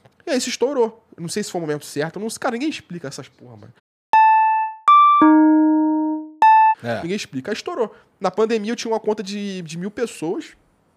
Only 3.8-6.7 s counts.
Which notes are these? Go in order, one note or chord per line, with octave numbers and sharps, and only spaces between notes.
A5
D6
D#4
A5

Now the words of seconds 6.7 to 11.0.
É. Ninguém explica. Aí estourou. Na pandemia eu tinha uma conta de, de mil pessoas.